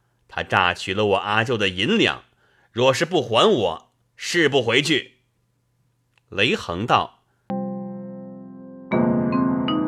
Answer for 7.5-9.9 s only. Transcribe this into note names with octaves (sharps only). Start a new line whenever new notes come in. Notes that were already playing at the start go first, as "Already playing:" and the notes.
Already playing: C3 F3 G3 C4
G1 F2 C3 F3 G#3 A#3
C4
D#4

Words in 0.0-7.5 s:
他榨取了我阿舅的银两，若是不还我，誓不回去。”雷横道